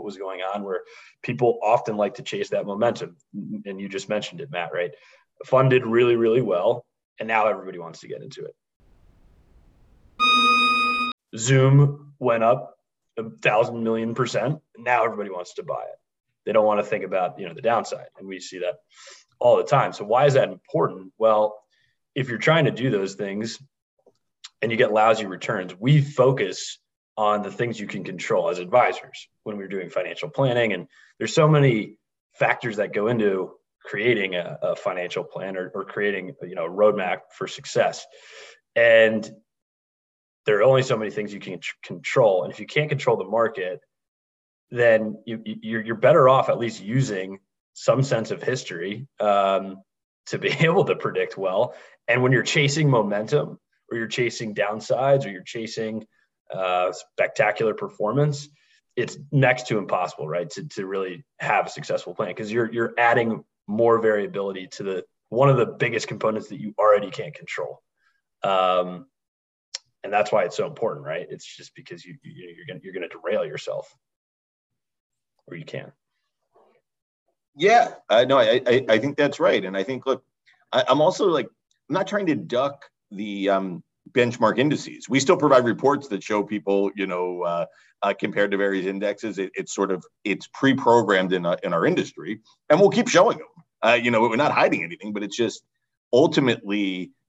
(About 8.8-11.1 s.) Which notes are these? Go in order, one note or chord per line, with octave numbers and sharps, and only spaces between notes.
D#6